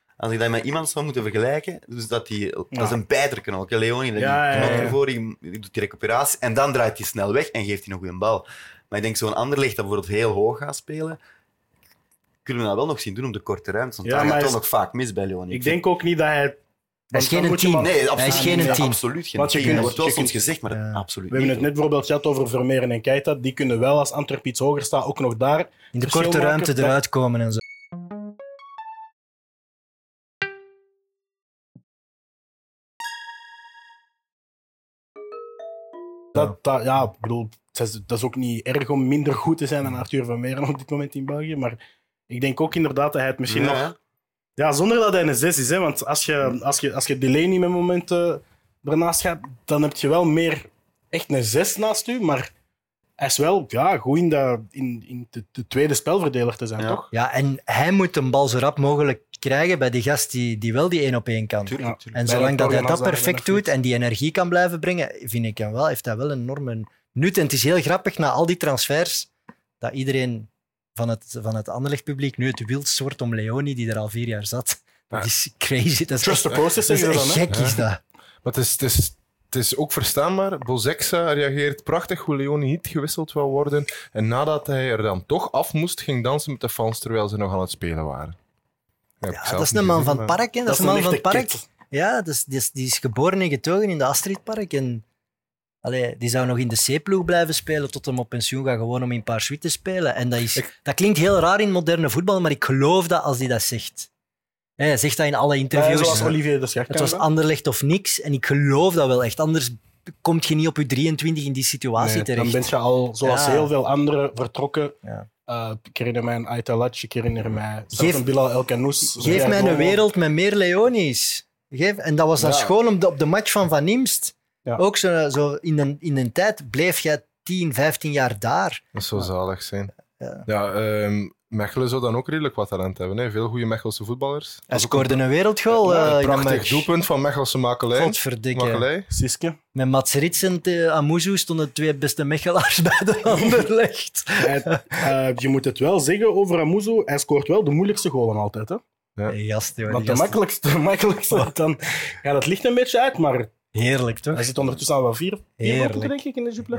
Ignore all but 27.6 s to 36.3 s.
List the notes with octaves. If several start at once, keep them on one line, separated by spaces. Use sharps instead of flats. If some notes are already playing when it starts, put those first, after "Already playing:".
C#7
F3
G#3
C#5
C#6
A5
G4
A#5 G#6
G#4
A#4
E5
F4